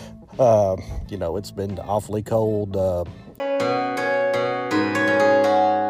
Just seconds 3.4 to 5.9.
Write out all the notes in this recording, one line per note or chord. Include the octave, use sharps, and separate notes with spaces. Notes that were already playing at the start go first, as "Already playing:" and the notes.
Already playing: C#4 B4
B2
C#4 C#5
B2
G#2 B4
C#5
C#4
G#4
C#4 F#4